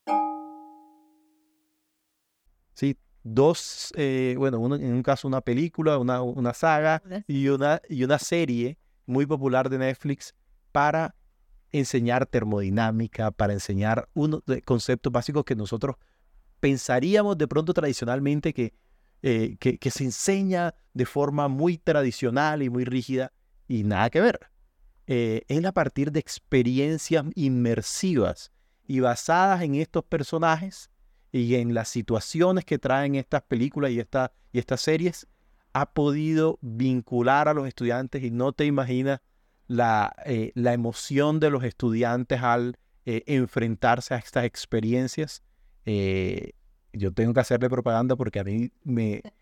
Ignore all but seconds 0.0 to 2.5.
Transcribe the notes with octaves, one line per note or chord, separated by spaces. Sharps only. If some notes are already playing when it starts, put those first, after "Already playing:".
D#4 D5 G5 G#5 A#5 D#6